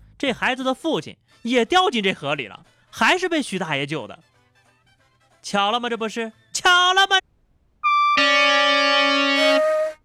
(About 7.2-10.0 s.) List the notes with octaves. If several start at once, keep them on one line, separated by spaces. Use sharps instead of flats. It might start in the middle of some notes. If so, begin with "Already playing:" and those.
D6
C#4 D5
D#5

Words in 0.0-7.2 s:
这孩子的父亲也掉进这河里了，还是被徐大爷救的。巧了吗？这不是巧了吗？